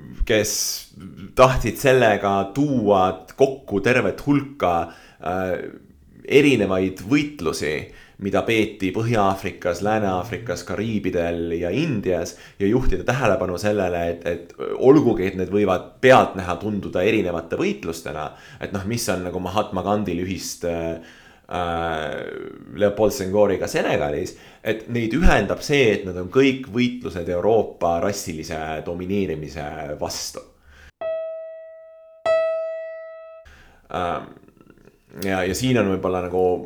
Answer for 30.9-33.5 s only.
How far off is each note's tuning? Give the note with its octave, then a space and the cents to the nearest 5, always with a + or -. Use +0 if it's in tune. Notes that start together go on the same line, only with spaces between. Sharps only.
E5 -35
E5 -30